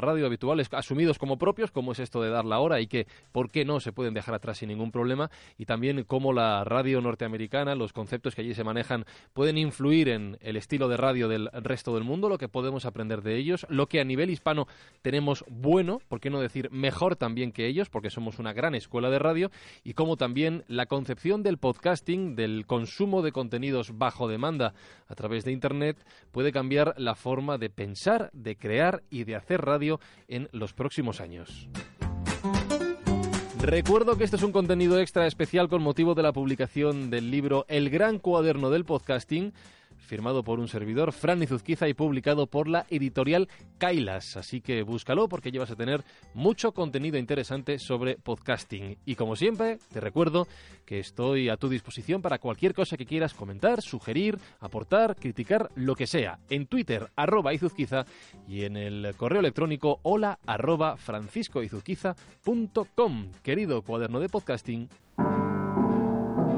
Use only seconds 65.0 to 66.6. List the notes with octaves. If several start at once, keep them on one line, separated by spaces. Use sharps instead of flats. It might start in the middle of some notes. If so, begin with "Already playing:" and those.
A1 G2 D3 G3
C2 A#2 A3
C3 E3 G3 A#3